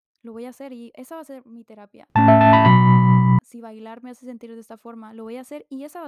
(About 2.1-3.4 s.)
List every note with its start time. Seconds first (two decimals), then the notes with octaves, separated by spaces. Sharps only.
2.15 A2 A3 C#4 A5
2.28 E5
2.41 A5
2.53 B5
2.65 B2 F#3 B5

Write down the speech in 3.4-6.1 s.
Si bailar me hace sentir de esta forma, lo voy a hacer y esa va